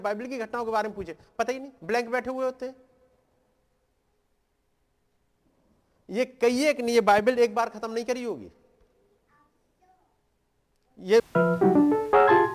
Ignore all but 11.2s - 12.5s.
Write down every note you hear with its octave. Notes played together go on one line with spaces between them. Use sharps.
F3 B4 E5 F6
F#3 G3 E4 F#4 G4
D4
A4
G#4 C#5 F#5 A#5 E6 F6
F4 G4 G#4 A5 C6 G#6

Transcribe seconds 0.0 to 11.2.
बाइबल की घटनाओं के बारे में पूछे, पता ही नहीं ब्लैंक बैठे हुए होते। ये कई एक नहीं, ये बाइबल एक बार खत्म नहीं करी होगी। ये